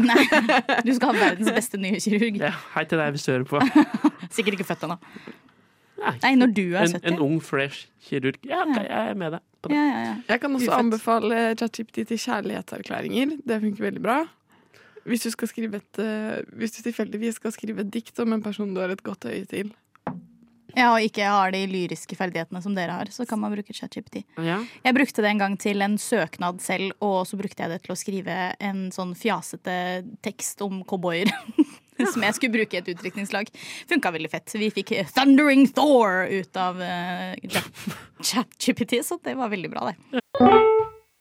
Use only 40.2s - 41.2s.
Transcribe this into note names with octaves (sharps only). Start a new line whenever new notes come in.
C#5
B3
G4
A4